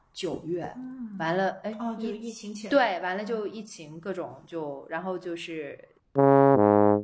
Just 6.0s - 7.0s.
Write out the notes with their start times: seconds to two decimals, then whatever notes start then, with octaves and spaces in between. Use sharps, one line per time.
6.17 C#3
6.56 G#2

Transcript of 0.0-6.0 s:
九月，完了，哎，哦，就是疫情前，对，完了就疫情各种就，然后就是